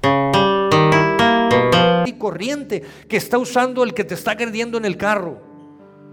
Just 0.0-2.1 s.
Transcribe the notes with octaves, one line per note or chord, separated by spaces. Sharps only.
C#3
G3
D#3
E4
A#3
B2
F3